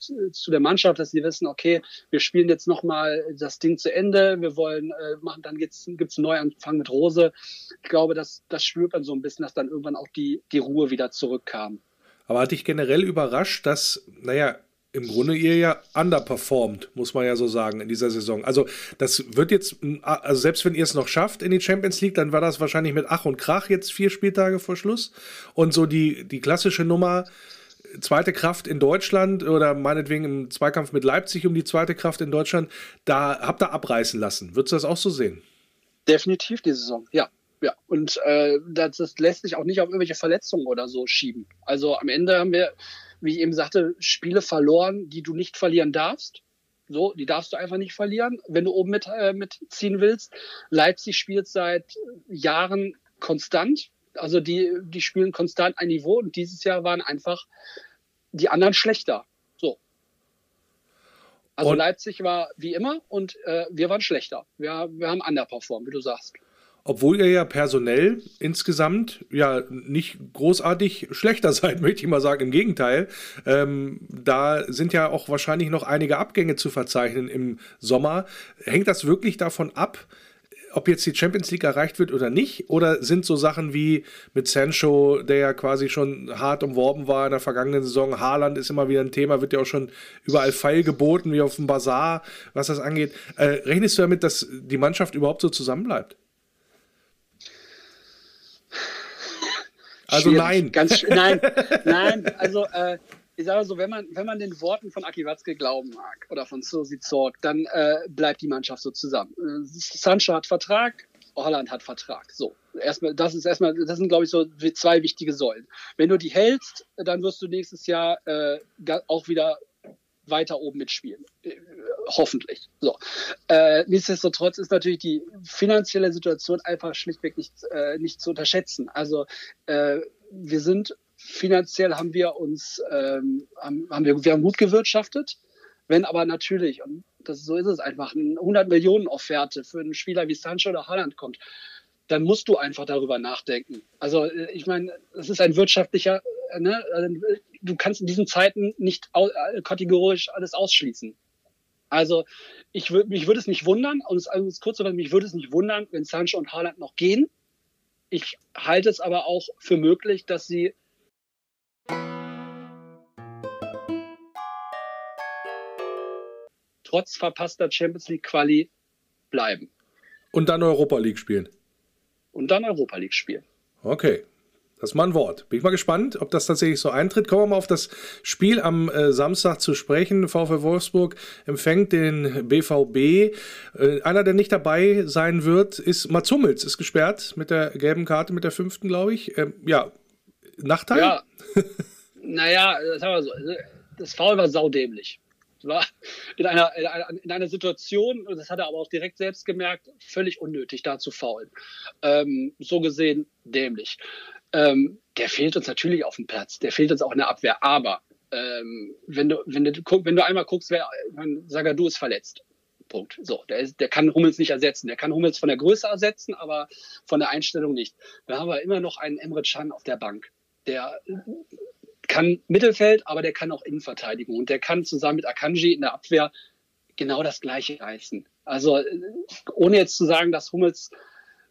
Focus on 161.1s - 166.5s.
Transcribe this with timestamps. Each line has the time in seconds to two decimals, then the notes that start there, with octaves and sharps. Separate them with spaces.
161.89 E3 B3 C#4 B4
163.18 A#2
163.43 C5
163.62 E5
163.74 C5
163.88 E4
164.35 F#5 G#5 C6 D6
164.73 D5 D#5 F#5 D6 A#6
165.18 D5 F#5 A5 C#6 G#6 C#7
165.45 G4 A#4 D5 F5 A5
165.78 F#4 G#4 A#4 C5 E5 D6
165.97 A#4 D5